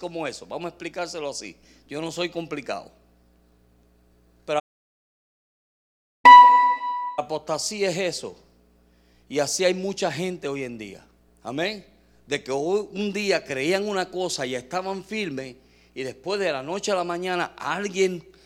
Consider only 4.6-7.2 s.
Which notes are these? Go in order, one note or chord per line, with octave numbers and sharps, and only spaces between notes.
B5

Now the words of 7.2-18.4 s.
apostasía es eso. Y así hay mucha gente hoy en día. Amén. De que hoy, un día creían una cosa y estaban firmes y después de la noche a la mañana alguien